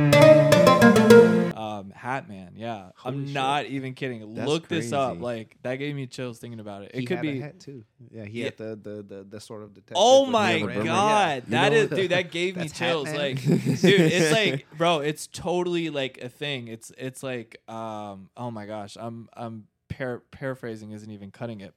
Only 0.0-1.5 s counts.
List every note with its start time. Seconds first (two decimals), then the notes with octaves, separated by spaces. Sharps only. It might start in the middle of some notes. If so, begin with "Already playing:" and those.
Already playing: D3
0.13 D4
0.22 D#4
0.52 F3 D4
0.67 C4
0.81 G3 A#3
0.96 A3
1.10 F3 A#3